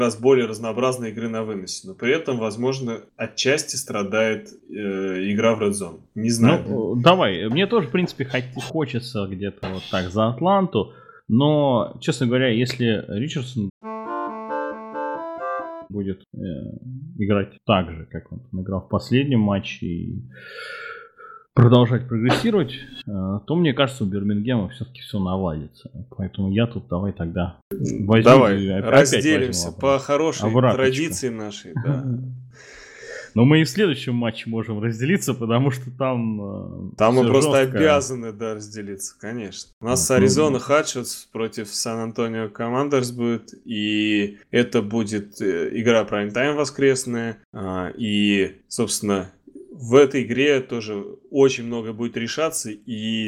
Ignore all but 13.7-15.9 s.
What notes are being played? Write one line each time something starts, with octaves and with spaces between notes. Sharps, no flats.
A3
D4 F4 A#4
A3
D4 A4 C5
A3
D4 A4 C5
E4
G4 C5 F5
E4